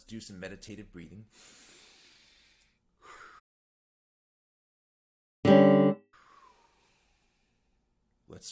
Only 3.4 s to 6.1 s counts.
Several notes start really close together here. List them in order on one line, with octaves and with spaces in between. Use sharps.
D3 G3 C#4